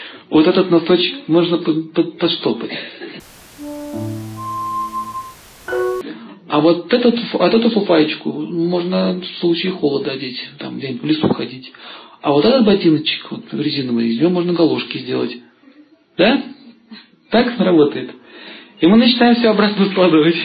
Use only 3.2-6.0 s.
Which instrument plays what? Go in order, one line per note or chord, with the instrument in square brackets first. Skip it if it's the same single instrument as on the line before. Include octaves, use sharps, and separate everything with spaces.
[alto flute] D4
[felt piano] A2
[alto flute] C6
[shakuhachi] F#4 [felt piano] B4 F#6 [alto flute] F#5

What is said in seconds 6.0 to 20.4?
А вот этот, вот эту фуфаечку можно в случае холода одеть, там где-нибудь в лесу ходить. А вот этот ботиночек вот, резиновый, из него можно галошки сделать. Да? Так работает. И мы начинаем все обратно складывать.